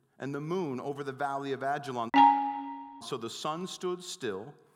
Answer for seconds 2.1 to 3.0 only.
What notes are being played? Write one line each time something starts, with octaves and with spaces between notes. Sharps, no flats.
C#4 G#5 A#5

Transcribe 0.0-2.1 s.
and the moon over the valley of Ajalon.